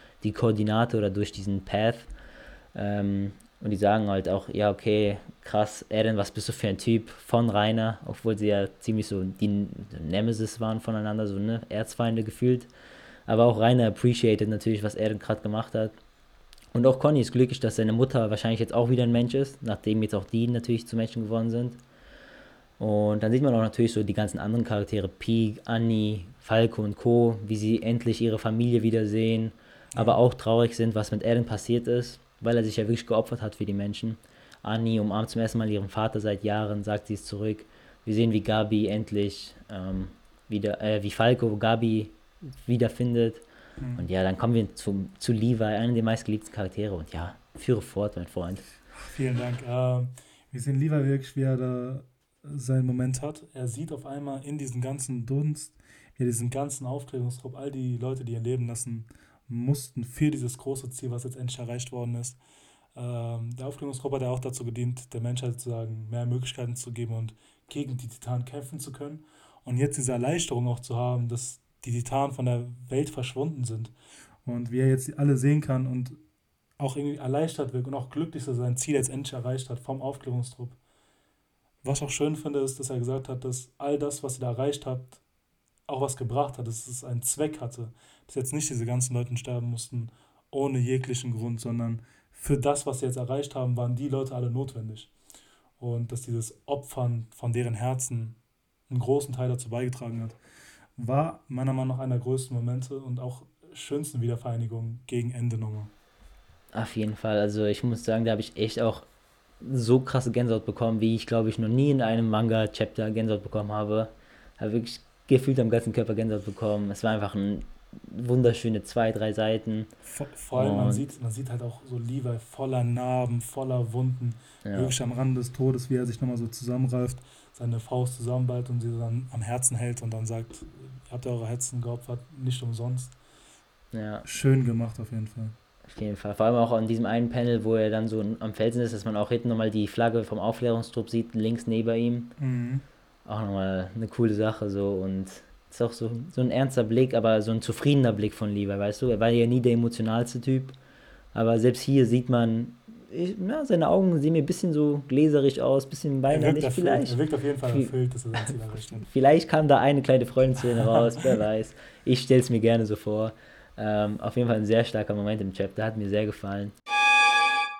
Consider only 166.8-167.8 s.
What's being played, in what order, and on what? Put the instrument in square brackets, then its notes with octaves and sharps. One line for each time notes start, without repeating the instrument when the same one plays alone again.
[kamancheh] G#5 [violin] D6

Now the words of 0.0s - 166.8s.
die Koordinate oder durch diesen Path. Ähm, und die sagen halt auch, ja, okay, krass, Eren, was bist du für ein Typ von Rainer, obwohl sie ja ziemlich so die Nemesis waren voneinander, so ne, Erzfeinde gefühlt. Aber auch Rainer appreciated natürlich, was Eren gerade gemacht hat. Und auch Conny ist glücklich, dass seine Mutter wahrscheinlich jetzt auch wieder ein Mensch ist, nachdem jetzt auch die natürlich zu Menschen geworden sind. Und dann sieht man auch natürlich so die ganzen anderen Charaktere, Pig, Annie, Falco und Co., wie sie endlich ihre Familie wiedersehen, aber auch traurig sind, was mit Eren passiert ist weil er sich ja wirklich geopfert hat für die Menschen. Annie umarmt zum ersten Mal ihren Vater seit Jahren, sagt sie es zurück. Wir sehen, wie Gabi endlich ähm, wieder, äh, wie Falco Gabi wiederfindet. Mhm. Und ja, dann kommen wir zu, zu Levi, einer der meistgeliebten Charaktere. Und ja, führe fort, mein Freund. Vielen Dank. Äh, wir sehen Levi wirklich, wie er da seinen Moment hat. Er sieht auf einmal in diesen ganzen Dunst, in diesen ganzen Aufklärungstrupp, all die Leute, die ihr Leben lassen mussten für dieses große Ziel, was jetzt endlich erreicht worden ist. Ähm, der Aufklärungsgruppe hat ja auch dazu gedient, der Menschheit sozusagen mehr Möglichkeiten zu geben und gegen die Titanen kämpfen zu können. Und jetzt diese Erleichterung auch zu haben, dass die Titanen von der Welt verschwunden sind. Und wie er jetzt alle sehen kann und auch irgendwie erleichtert wird und auch glücklich, dass er sein Ziel jetzt endlich erreicht hat vom Aufklärungstrupp. Was ich auch schön finde, ist, dass er gesagt hat, dass all das, was ihr da erreicht habt, auch was gebracht hat, dass es einen Zweck hatte. Dass jetzt nicht diese ganzen Leute sterben mussten ohne jeglichen Grund, sondern für das, was sie jetzt erreicht haben, waren die Leute alle notwendig. Und dass dieses Opfern von deren Herzen einen großen Teil dazu beigetragen hat, war meiner Meinung nach einer der größten Momente und auch schönsten Wiedervereinigungen gegen Ende nochmal. Auf jeden Fall. Also ich muss sagen, da habe ich echt auch so krasse Gänsehaut bekommen, wie ich glaube ich noch nie in einem Manga-Chapter Gänsehaut bekommen habe. Habe wirklich gefühlt am ganzen Körper Gänsehaut bekommen. Es war einfach ein wunderschöne zwei, drei Seiten. Vor, vor allem, man sieht, man sieht halt auch so Levi voller Narben, voller Wunden, ja. wirklich am Rand des Todes, wie er sich nochmal so zusammenreift, seine Faust zusammenballt und sie dann am Herzen hält und dann sagt, ihr habt eure Herzen geopfert, nicht umsonst. Ja. Schön gemacht auf jeden Fall. Auf jeden Fall. Vor allem auch an diesem einen Panel, wo er dann so am Felsen ist, dass man auch hinten nochmal die Flagge vom Aufklärungstrupp sieht, links neben ihm. Mhm auch nochmal eine coole Sache so und ist auch so, so ein ernster Blick, aber so ein zufriedener Blick von Lieber, weißt du? Er war ja nie der emotionalste Typ, aber selbst hier sieht man, ich, na, seine Augen sehen mir ein bisschen so gläserig aus, ein bisschen weinerlich er vielleicht. Er wirkt auf jeden Fall erfüllt, dass er sein Ziel erreicht hat. Vielleicht kam da eine kleine Freundeszene raus, wer weiß. Ich stelle es mir gerne so vor. Ähm, auf jeden Fall ein sehr starker Moment im Chapter, hat mir sehr gefallen.